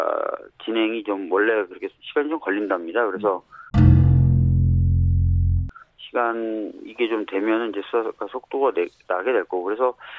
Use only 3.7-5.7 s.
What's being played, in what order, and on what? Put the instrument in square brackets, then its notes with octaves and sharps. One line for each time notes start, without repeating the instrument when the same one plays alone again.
[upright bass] F1 E4